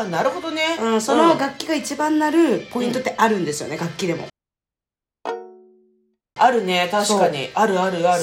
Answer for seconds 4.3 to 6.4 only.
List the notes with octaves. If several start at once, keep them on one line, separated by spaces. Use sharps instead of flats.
A3 F#4 A#4